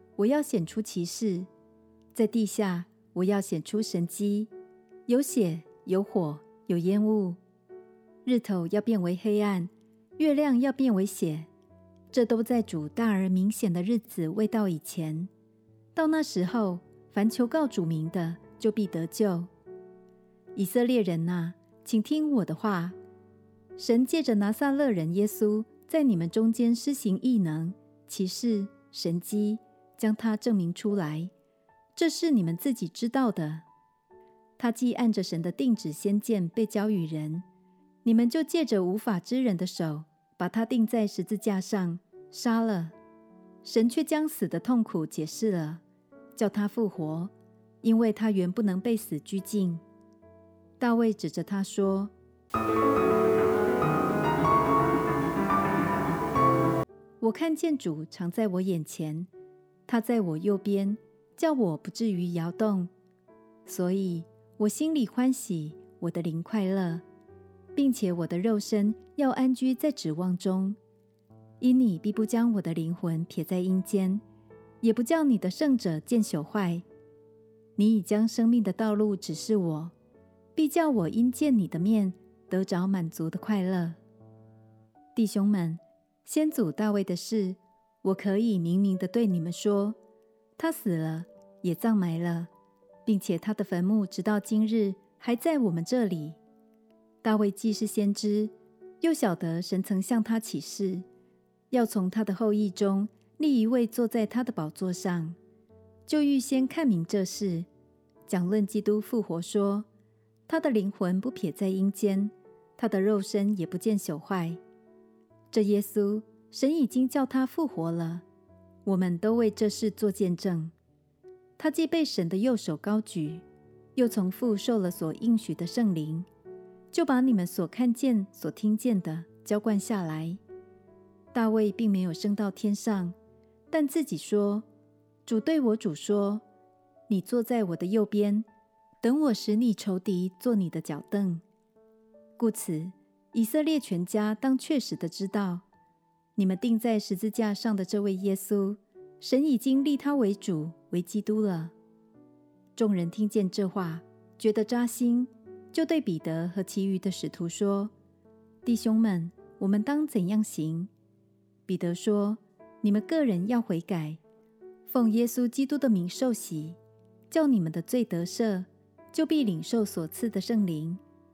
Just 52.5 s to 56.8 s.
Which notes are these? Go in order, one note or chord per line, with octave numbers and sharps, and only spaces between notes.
A2 D#6
A3
C#6
C#4
F#3 D#6
A2
A3
F#2
G#3
B3
D#3 D#6
F#2
G#3
C#2 A#5
E3
C#6
A3
C#3 C#6
C#2
E3
A1
E3
G3
G2 D6
A1
E3
D2
E3
A3
C3 C#6
D2
E3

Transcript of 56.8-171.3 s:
：“我看见主常在我眼前，他在我右边，叫我不至于摇动。所以我心里欢喜，我的灵快乐，并且我的肉身要安居在指望中。因你必不将我的灵魂撇在阴间，也不叫你的圣者见朽坏。你已将生命的道路指示我。”必叫我因见你的面得着满足的快乐，弟兄们，先祖大卫的事，我可以明明的对你们说：他死了，也葬埋了，并且他的坟墓直到今日还在我们这里。大卫既是先知，又晓得神曾向他起誓，要从他的后裔中立一位坐在他的宝座上，就预先看明这事，讲论基督复活说。他的灵魂不撇在阴间，他的肉身也不见朽坏。这耶稣，神已经叫他复活了，我们都为这事做见证。他既被神的右手高举，又从父受了所应许的圣灵，就把你们所看见、所听见的浇灌下来。大卫并没有升到天上，但自己说：“主对我主说，你坐在我的右边，等我使你仇敌坐你的脚凳。”故此，以色列全家当确实的知道，你们钉在十字架上的这位耶稣，神已经立他为主。为基督了。众人听见这话，觉得扎心，就对彼得和其余的使徒说：“弟兄们，我们当怎样行？”彼得说：“你们个人要悔改，奉耶稣基督的名受洗，叫你们的罪得赦，就必领受所赐的圣灵。